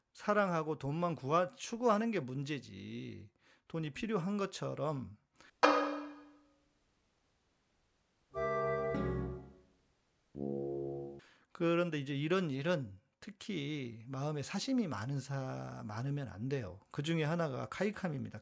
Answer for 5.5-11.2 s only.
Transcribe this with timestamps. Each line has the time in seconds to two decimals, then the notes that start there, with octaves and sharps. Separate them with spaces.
5.63 D4 C#5 D#5
8.35 C#2 C#3 G4 A#4 E5 D6
8.94 C2 F3 G#3 C#4 F#4
10.36 C#2